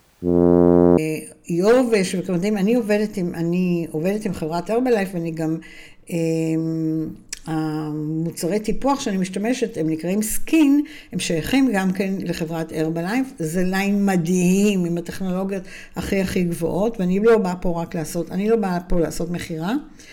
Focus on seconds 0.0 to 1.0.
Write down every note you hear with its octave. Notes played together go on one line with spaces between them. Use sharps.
F2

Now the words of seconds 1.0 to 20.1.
יובש, דברים, אני עובדת עם, אני עובדת עם חברת הרבלייף ואני גם, אה, המוצרי טיפוח שאני משתמשת, הם נקראים Skin, הם שייכים גם כן לחברת הרבלייף, זה line מדהים עם הטכנולוגיות הכי הכי גבוהות, ואני לא באה פה רק לעשות, אני לא באה פה לעשות מכירה.